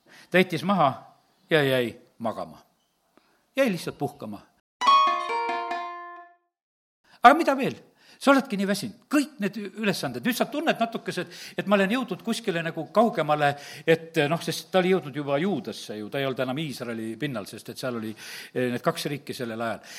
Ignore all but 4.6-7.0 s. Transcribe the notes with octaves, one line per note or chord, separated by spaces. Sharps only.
B5
D#5 C#6
F4
A#4
F4
F4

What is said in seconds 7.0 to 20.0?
aga mida veel? Sa oledki nii väsinud, kõik need ülesanded, nüüd sa tunned natukese, et, et ma olen jõudnud kuskile nagu kaugemale, et noh, sest ta oli jõudnud juba Juudasse ju, ta ei olnud enam Iisraeli pinnal, sest et seal oli eh, need kaks riiki sellel ajal.